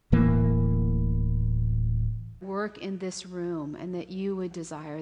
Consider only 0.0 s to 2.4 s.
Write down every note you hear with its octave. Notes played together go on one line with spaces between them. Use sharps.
D1 A2 E3 A#3